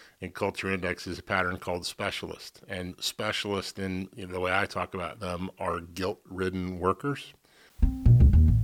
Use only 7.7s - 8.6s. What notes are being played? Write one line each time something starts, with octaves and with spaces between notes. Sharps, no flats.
C4
B2
C#2
D#2
A1